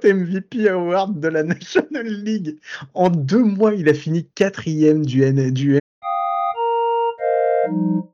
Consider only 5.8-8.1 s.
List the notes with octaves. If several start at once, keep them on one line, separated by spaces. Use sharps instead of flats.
F5 G5 D#6
A#4 A#5
A#4 C5 D#5 F5
F3 G3 D#4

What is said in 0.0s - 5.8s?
MVP Award de la National League. En deux mois, il a fini quatrième du, N- du